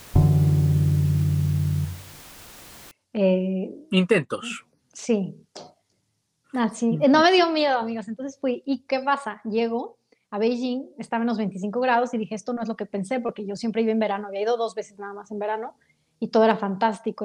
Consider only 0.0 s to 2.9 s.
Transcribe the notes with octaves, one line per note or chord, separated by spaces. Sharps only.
F#2 D3 E3